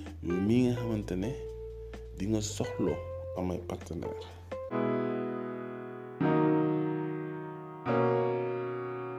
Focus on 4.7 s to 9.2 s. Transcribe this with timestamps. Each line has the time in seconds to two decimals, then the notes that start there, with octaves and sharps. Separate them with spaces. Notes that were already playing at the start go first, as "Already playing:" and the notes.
Already playing: B2 G#3 B3 E4
6.21 D#3 F#3 A#3 D#4
7.86 B2 A#3 C#4